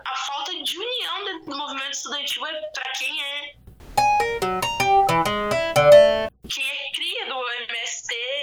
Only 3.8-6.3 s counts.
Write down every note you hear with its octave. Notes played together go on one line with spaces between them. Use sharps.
G#5
A#4
F#3
A#5
G4
E3
G#3
E4
D3
A3